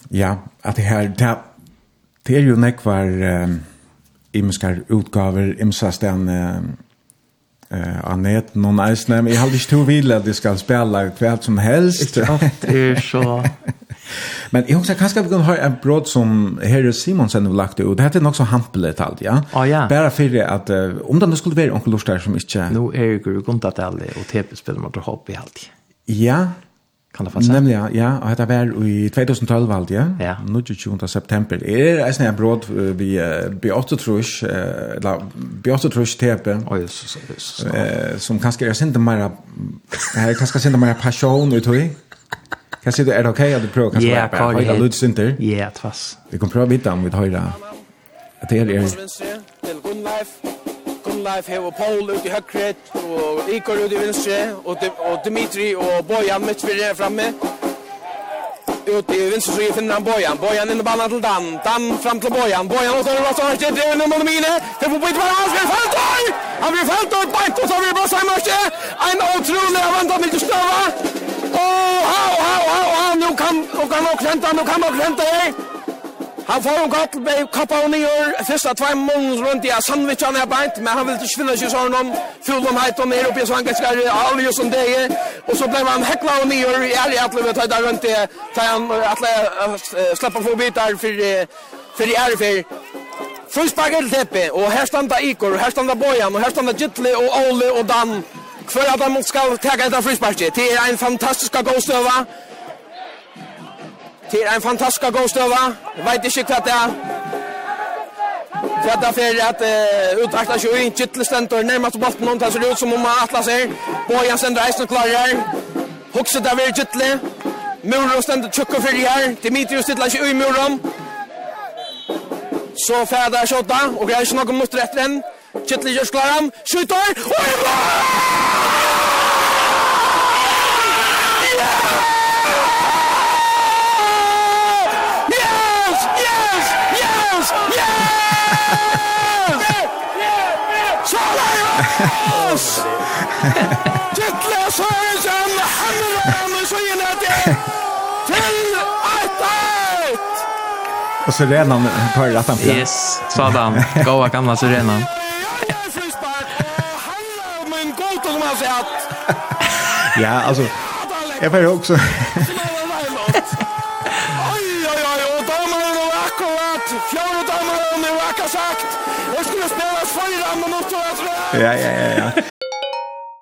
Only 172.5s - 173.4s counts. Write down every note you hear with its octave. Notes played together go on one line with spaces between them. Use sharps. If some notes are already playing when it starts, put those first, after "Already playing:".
C5
G#5
C#5
A#5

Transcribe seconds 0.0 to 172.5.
Ja, att det här, det, det är ju nekvar... Eh, um imskar utgaver, imsa sten eh av net någon eisne, men jag hade inte tog vilja att det ska spela kväll som helst. Det är så. men jag också kanske vi kan ha en brod som Harry Simonsen har lagt ut. Det heter också så hamplet allt, ja. Ah, ja. Bara för att uh, om det skulle vara onkel Lars där som inte... Nu är ju grunden och TP spelar mot hopp i allt. Ja, Kan det fast säga? Nämligen, ja. Och det var i 2012 allt, ja. Ja. Nu 20 september. Är det en en bråd vi vi åter trus eller vi åter trus tepe. Oj, så så. Eh som kanske jag synte mer här kanske synte mer passion ut i. Kan se det är okej att du prövar kanske. Ja, kan jag lite synte. Ja, tvass. Vi kommer pröva vidare om vi höra. Det är det. Life har Paul ut i högret og Igor ut i venstre och, og Dimitri og Bojan mitt fyrir framme. Ut i venstre så jag finner han Bojan. Bojan inn i banan til Dan. Dan fram til Bojan. Bojan og så är det Rossar. Det inn en monomine. Det får byta varandra. Han blir fällt av! Han blir fällt av ett bajt och så blir Rossar i mörke. En otrolig avvända mitt i stöva. Och hau, hau, hau, hau. Nu kan, nu kan också hända, nu kan också hända. Nu. Han får en gott med kappa och nyår. Första två månader runt i sandwichan här bänt. Men han vill inte svinna sig sådana om fullomhet och ner uppe i svangetska just som det är. Och så blev han häckla och nyår i ärlig att leva tajda runt i. Ta Han släppa få bitar för för i ärfer. Frysbakker til Tepe, og her standa Ikor, her standa Bojan, og her standa Gittli, og Ole, og Dan. Hver av de skal teka etter frysbakker. Det er en fantastisk god støva. Det er en fantastisk god støva. Jeg vet ikke hva det er. Hva det er for at uh, utrakta seg i kittelstenter nærmest bolten om det ser ut som om man atlas her. Bojan stender eisen klarer. Hokset der ved kittle. Muro stender tjukk og fyrir her. Dimitrius stiller ikke i muro. Så fæder er skjåta, og greier ikke noen mutter etter enn. Kittle gjørs klarer Skjuter! Og i mål! الناس جتنا صيجا محمد مسينتي في الأطايت Och sirenan på rattan fram. Yes, sådan. Goa gamla sirenan. Ja, alltså. Jag var också... ja, ja, ja.